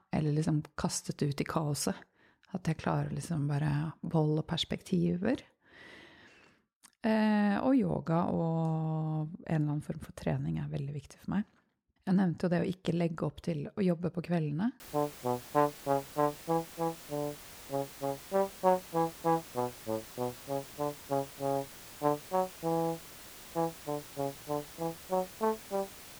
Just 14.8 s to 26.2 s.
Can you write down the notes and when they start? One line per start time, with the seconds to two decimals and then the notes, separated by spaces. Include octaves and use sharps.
14.94 D3
15.24 B2
15.55 D3
15.87 C#3
16.17 D3
16.48 E3
16.79 E3
17.10 D3
17.71 C#3
18.02 C#3
18.33 G3
18.64 F#3
18.95 E3
19.25 E3
19.56 B2
19.87 A2
20.18 B2
20.48 C#3
20.79 D3
21.10 C#3
21.41 C#3
22.02 D3
22.33 F#3
22.64 E3
23.56 E3
23.87 D3
24.18 C#3
24.48 D3
24.79 E3
25.11 F#3
25.41 A3
25.72 G3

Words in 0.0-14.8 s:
Eller liksom kastet ut i kaoset. At jeg klarer liksom bare beholde perspektiver. Eh, og yoga og en eller annen form for trening er veldig viktig for meg. Jeg nevnte jo det å ikke legge opp til å jobbe på kveldene.